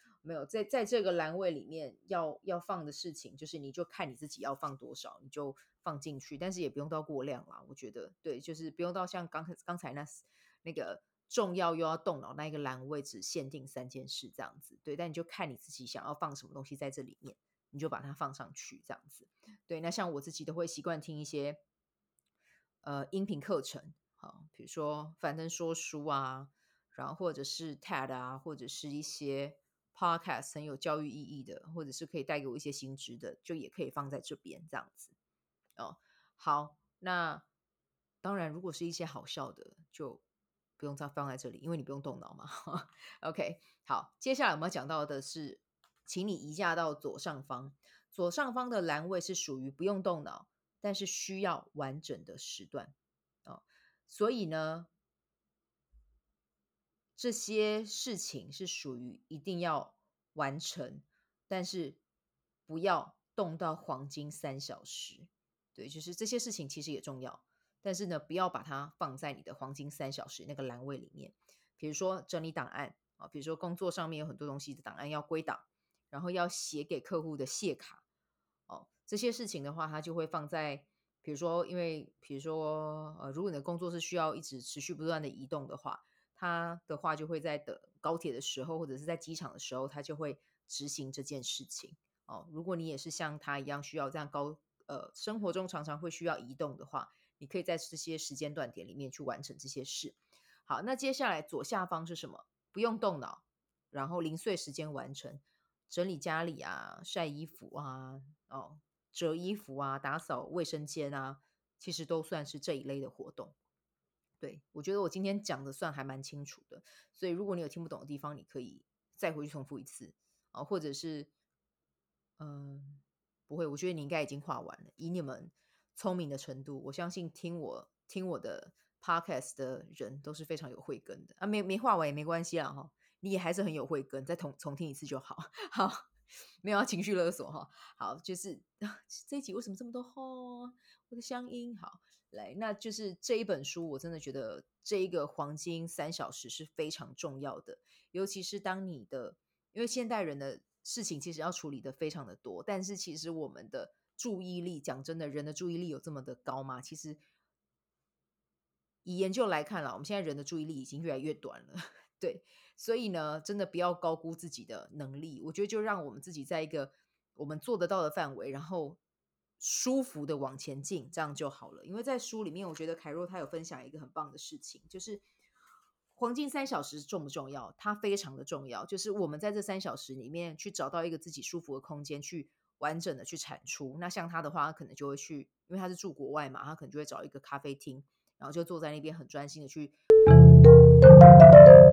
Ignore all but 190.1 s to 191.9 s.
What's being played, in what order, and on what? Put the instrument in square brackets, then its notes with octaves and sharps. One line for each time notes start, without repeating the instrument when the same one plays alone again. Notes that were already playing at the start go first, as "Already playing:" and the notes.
Already playing: [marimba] A4
E2 C3 E3
A#4
G2 D3 F3 C5
F5
E5
D5
C5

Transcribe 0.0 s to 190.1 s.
没有，在在这个栏位里面要要放的事情，就是你就看你自己要放多少，你就放进去，但是也不用到过量啦。我觉得，对，就是不用到像刚刚才那那个重要又要动脑那一个栏位，只限定三件事这样子。对，但你就看你自己想要放什么东西在这里面。你就把它放上去，这样子。对，那像我自己都会习惯听一些呃音频课程，好，比如说樊登说书啊，然后或者是 TED 啊，或者是一些 Podcast 很有教育意义的，或者是可以带给我一些新知的，就也可以放在这边这样子。哦，好，那当然，如果是一些好笑的，就不用再放在这里，因为你不用动脑嘛。OK，好，接下来我们要讲到的是。请你移驾到左上方，左上方的栏位是属于不用动脑，但是需要完整的时段哦。所以呢，这些事情是属于一定要完成，但是不要动到黄金三小时。对，就是这些事情其实也重要，但是呢，不要把它放在你的黄金三小时那个栏位里面。比如说整理档案啊，比如说工作上面有很多东西的档案要归档。然后要写给客户的谢卡，哦，这些事情的话，它就会放在，比如说，因为比如说，呃，如果你的工作是需要一直持续不断的移动的话，他的话就会在等高铁的时候，或者是在机场的时候，他就会执行这件事情。哦，如果你也是像他一样需要这样高，呃，生活中常常会需要移动的话，你可以在这些时间段点里面去完成这些事。好，那接下来左下方是什么？不用动脑，然后零碎时间完成。整理家里啊，晒衣服啊，哦，折衣服啊，打扫卫生间啊，其实都算是这一类的活动。对，我觉得我今天讲的算还蛮清楚的，所以如果你有听不懂的地方，你可以再回去重复一次啊，或者是，嗯，不会，我觉得你应该已经画完了。以你们 聪明的程度，我相信听我听我的 podcast 的人都是非常有慧根的啊，没没画完也没关系啦，哈。你也还是很有慧根，再重重听一次就好。好，没有要情绪勒索哈。好，就是这一集为什么这么多哈、哦？我的乡音好来，那就是这一本书，我真的觉得这一个黄金三小时是非常重要的，尤其是当你的，因为现代人的事情其实要处理的非常的多，但是其实我们的注意力，讲真的，人的注意力有这么的高吗？其实以研究来看啦，我们现在人的注意力已经越来越短了。对，所以呢，真的不要高估自己的能力。我觉得就让我们自己在一个我们做得到的范围，然后舒服的往前进，这样就好了。因为在书里面，我觉得凯若他有分享一个很棒的事情，就是黄金三小时重不重要？它非常的重要。就是我们在这三小时里面去找到一个自己舒服的空间，去完整的去产出。那像他的话，他可能就会去，因为他是住国外嘛，他可能就会找一个咖啡厅，然后就坐在那边很专心的去。